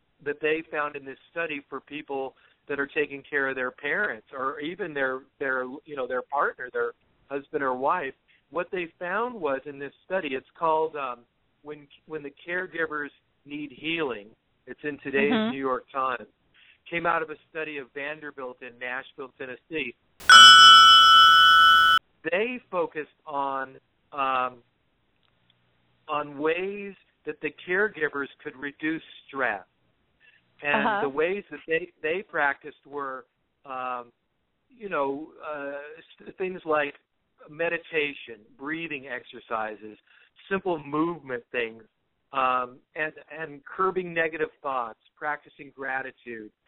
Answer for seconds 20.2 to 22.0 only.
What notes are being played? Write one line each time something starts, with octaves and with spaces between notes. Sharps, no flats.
E6 F#6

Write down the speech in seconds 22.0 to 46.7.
They focused on um, on ways that the caregivers could reduce stress, and Uh-huh. the ways that they they practiced were, um, you know, uh, things like meditation, breathing exercises, simple movement things, um, and and curbing negative thoughts, practicing gratitude.